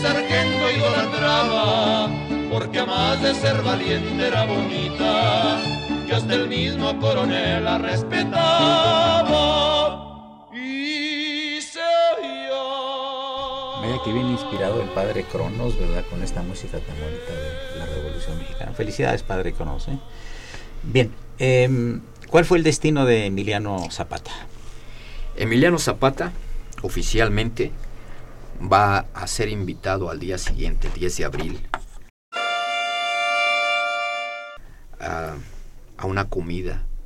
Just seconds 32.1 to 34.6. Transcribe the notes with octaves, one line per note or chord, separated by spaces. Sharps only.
D5 F5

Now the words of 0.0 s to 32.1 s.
sargento idolatraba, porque a más de ser valiente era bonita, que hasta el mismo coronel la respetaba y se oía. Que bien inspirado el padre Cronos, ¿verdad? Con esta música tan bonita de la Revolución Mexicana. Felicidades, padre Cronos. ¿eh? Bien, eh, ¿cuál fue el destino de Emiliano Zapata? Emiliano Zapata oficialmente va a ser invitado al día siguiente, el 10 de abril,